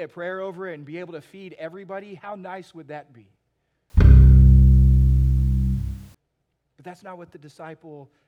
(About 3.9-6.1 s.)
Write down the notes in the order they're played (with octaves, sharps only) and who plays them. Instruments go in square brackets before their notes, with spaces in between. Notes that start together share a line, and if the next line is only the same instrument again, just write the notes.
[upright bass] C2 G2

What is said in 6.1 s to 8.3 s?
But that's not what the disciple